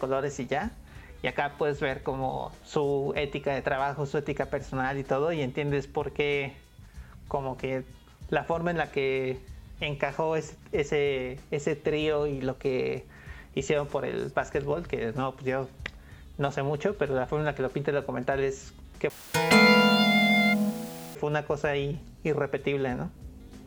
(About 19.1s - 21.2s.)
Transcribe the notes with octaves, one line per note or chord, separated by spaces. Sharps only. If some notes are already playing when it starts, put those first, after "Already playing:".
E3 A#4 B4
G#3 A3 B3 D5 E5 F5 F6